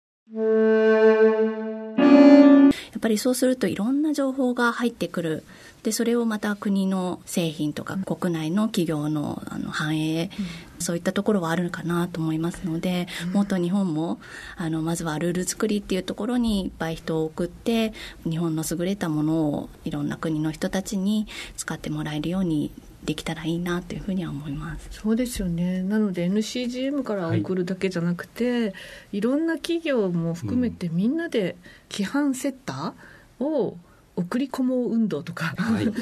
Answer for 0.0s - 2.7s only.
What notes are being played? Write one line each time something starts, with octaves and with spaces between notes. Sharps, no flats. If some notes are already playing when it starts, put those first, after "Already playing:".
A3
B3 C#4 D4 F4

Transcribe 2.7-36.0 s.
っぱりそうするといろんな情報が入ってくるでそれをまた国の製品とか国内の企業のあの繁栄、そういったところはあるかなと思いますので、もっと日本もあのまずはルール作りっていうところにいっぱい人を送って日本の優れたものをいろんな国の人たちに使ってもらえるようにできたらいいなというふうには思います。そうですよね。なので NCGM から送るだけじゃなくて、はい、いろんな企業も含めてみんなで規範セッターを送り込もう運動とか、はい、